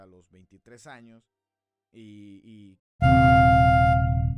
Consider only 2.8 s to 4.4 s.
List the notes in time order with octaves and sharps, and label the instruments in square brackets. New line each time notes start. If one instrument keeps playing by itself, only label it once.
[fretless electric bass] D#1 C3 [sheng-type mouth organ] F5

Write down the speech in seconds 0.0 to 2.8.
los 23 años y,